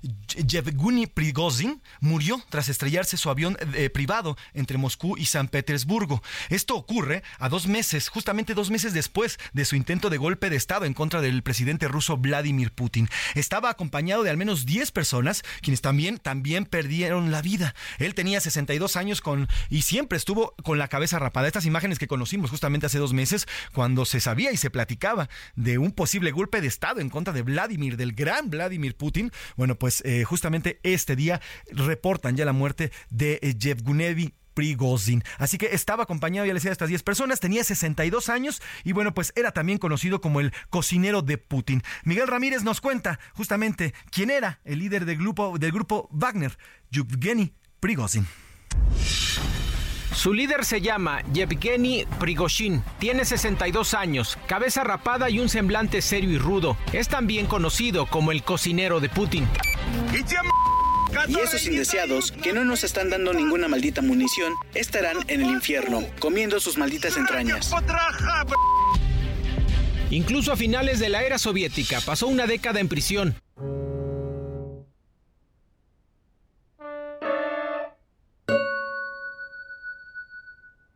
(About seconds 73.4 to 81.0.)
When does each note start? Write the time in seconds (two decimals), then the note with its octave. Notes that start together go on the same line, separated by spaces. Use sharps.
73.57 D#2 C#3
76.80 D4
77.22 D4 D#4 C#5 D#5 E5 A5
78.49 C#5 F#6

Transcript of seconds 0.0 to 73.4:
Yevgeny Prigozhin, murió tras estrellarse su avión eh, privado entre Moscú y San Petersburgo. Esto ocurre a dos meses, justamente dos meses después de su intento de golpe de Estado en contra del presidente ruso Vladimir Putin. Estaba acompañado de al menos 10 personas, quienes también, también perdieron la vida. Él tenía 62 años con, y siempre estuvo con la cabeza rapada. Estas imágenes que conocimos justamente hace dos meses, cuando se sabía y se platicaba de un posible golpe de Estado en contra de Vladimir, del gran Vladimir Putin. Bueno, pues eh, justamente este día reportan ya la muerte de eh, Yevgeny Prigozhin. Así que estaba acompañado, ya les decía, de estas 10 personas, tenía 62 años y bueno, pues era también conocido como el cocinero de Putin. Miguel Ramírez nos cuenta justamente quién era el líder del grupo, del grupo Wagner, Yevgeny Prigozhin. Su líder se llama Yevgeny Prigozhin. Tiene 62 años, cabeza rapada y un semblante serio y rudo. Es también conocido como el cocinero de Putin. Y esos indeseados, que no nos están dando ninguna maldita munición, estarán en el infierno, comiendo sus malditas entrañas. Incluso a finales de la era soviética pasó una década en prisión.